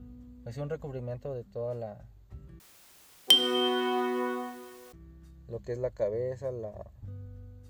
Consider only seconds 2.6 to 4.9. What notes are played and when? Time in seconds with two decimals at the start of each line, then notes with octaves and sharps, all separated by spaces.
3.30 B3 F#4 G7